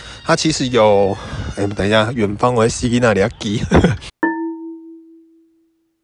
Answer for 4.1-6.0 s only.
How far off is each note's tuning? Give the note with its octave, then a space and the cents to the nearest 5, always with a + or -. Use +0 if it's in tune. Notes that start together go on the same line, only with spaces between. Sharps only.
E4 -10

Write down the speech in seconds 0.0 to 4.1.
它其实有，哎，等一下，远方为西那里要给，